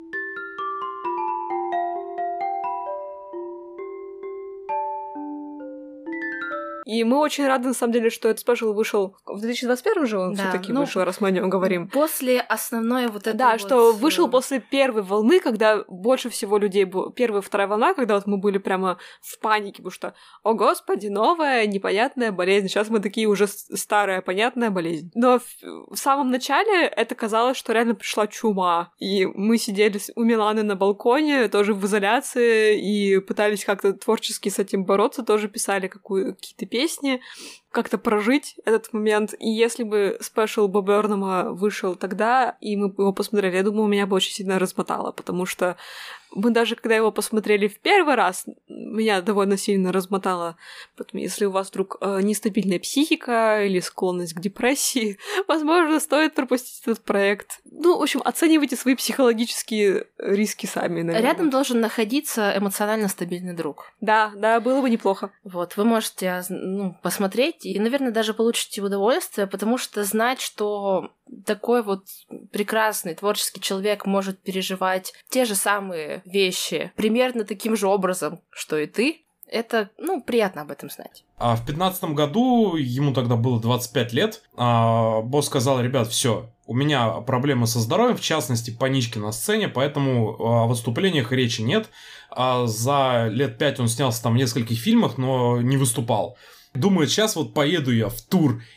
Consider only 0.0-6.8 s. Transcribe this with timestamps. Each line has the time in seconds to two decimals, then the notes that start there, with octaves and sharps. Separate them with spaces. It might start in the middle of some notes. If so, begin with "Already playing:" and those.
Already playing: E4
0.13 G4 A6
0.36 F6
0.58 G4 D6
0.82 C6
1.04 F4 B5
1.18 A5
1.28 B5
1.50 F4 G5
1.72 F5
1.96 G4
2.18 F5
2.41 G4 G5
2.64 B5
2.86 D5
3.33 F4
3.78 G4
4.23 G4
4.69 D5 A5
5.15 D4
5.60 C5
6.06 E4
6.12 B6
6.22 A6
6.32 G6
6.41 F6
6.51 D5 E6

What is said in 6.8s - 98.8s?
И мы очень рады, на самом деле, что этот спешл вышел в 2021 же он да, все-таки ну, вышел, раз мы о нем говорим. После основной вот этой Да, вот... что вышел после первой волны, когда больше всего людей было... Первая вторая волна, когда вот мы были прямо в панике, потому что, о господи, новая непонятная болезнь. Сейчас мы такие уже старая понятная болезнь. Но в, в самом начале это казалось, что реально пришла чума. И мы сидели у Миланы на балконе, тоже в изоляции, и пытались как-то творчески с этим бороться, тоже писали какие-то песни как-то прожить этот момент. И если бы спешл Боба Эрнема вышел тогда, и мы его посмотрели, я думаю, меня бы очень сильно размотало, потому что мы даже когда его посмотрели в первый раз, меня довольно сильно размотало. Поэтому если у вас вдруг э, нестабильная психика или склонность к депрессии, возможно, стоит пропустить этот проект. Ну, в общем, оценивайте свои психологические риски сами, наверное. Рядом должен находиться эмоционально стабильный друг. Да, да, было бы неплохо. Вот, вы можете ну, посмотреть и, наверное, даже получите удовольствие, потому что знать, что такой вот прекрасный творческий человек может переживать те же самые вещи примерно таким же образом, что и ты, это, ну, приятно об этом знать. А в пятнадцатом году, ему тогда было 25 лет, а, босс сказал, ребят, все, у меня проблемы со здоровьем, в частности, панички на сцене, поэтому о выступлениях речи нет. А за лет пять он снялся там в нескольких фильмах, но не выступал. Думает, сейчас вот поеду я в тур.